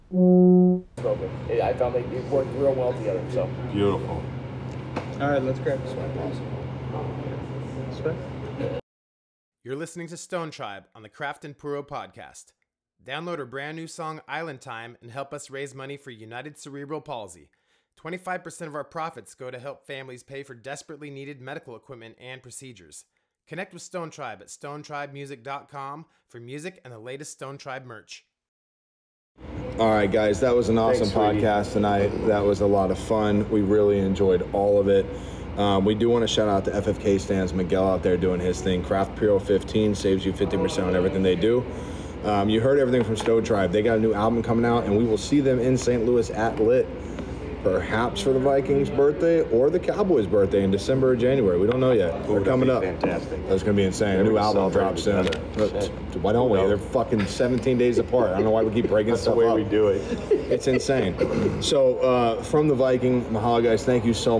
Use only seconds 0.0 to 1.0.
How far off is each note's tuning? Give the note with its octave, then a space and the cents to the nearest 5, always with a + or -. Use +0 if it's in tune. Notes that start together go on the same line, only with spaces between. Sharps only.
F#3 -35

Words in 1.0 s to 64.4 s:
smoking. It, I found they it worked real well together. So Beautiful. All right, let's grab this one. Sweat. You're listening to Stone Tribe on the Craft and Puro podcast. Download our brand new song Island Time and help us raise money for United Cerebral Palsy. 25% of our profits go to help families pay for desperately needed medical equipment and procedures. Connect with Stone Tribe at stonetribemusic.com for music and the latest Stone Tribe merch. All right, guys, that was an awesome Thanks, podcast tonight. That was a lot of fun. We really enjoyed all of it. Um, we do want to shout out to FFK stands Miguel out there doing his thing. Craft Puro 15 saves you 50% on everything they do. Um, you heard everything from Stone Tribe. They got a new album coming out, and we will see them in St. Louis at Lit, perhaps for the Vikings' birthday or the Cowboys' birthday in December or January. We don't know yet. They're coming up. fantastic. That's going to be insane. Maybe new album drops soon. together. Why don't we? knows? They're fucking 17 days apart. I don't know why we keep breaking That's the way up. we do it. It's insane. So, uh, from the Viking, Mahalo, guys, thank you so